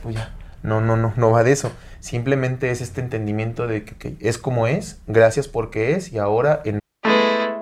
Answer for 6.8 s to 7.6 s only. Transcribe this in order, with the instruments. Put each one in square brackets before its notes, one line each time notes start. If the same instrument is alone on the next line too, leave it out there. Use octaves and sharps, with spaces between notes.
[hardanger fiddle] G#3 E4 [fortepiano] A3 B3